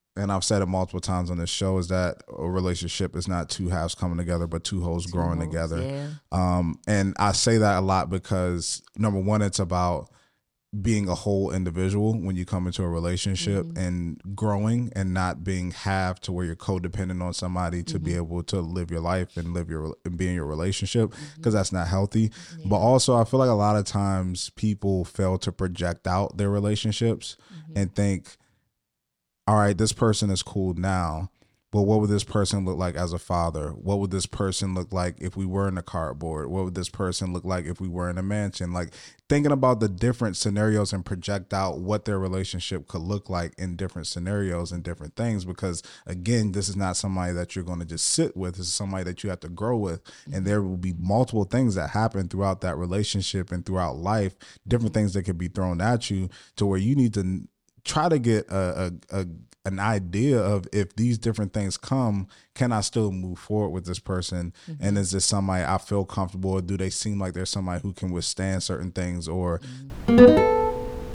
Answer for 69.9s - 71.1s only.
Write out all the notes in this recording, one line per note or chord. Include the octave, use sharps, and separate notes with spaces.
A#3
B3
D#4
A4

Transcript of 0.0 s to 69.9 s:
and I've said it multiple times on this show, is that a relationship is not two halves coming together, but two wholes growing holes, together. Yeah. Um, and I say that a lot because number one, it's about being a whole individual when you come into a relationship mm-hmm. and growing and not being half to where you're codependent on somebody to mm-hmm. be able to live your life and live your and be in your relationship because mm-hmm. that's not healthy. Yeah. But also I feel like a lot of times people fail to project out their relationships mm-hmm. and think all right, this person is cool now, but what would this person look like as a father? What would this person look like if we were in a cardboard? What would this person look like if we were in a mansion? Like thinking about the different scenarios and project out what their relationship could look like in different scenarios and different things. Because again, this is not somebody that you're going to just sit with. This is somebody that you have to grow with. And mm-hmm. there will be multiple things that happen throughout that relationship and throughout life, different things that could be thrown at you to where you need to try to get a, a, a, an idea of if these different things come, can I still move forward with this person? Mm-hmm. And is this somebody I feel comfortable? Or do they seem like they're somebody who can withstand certain things, or mm-hmm.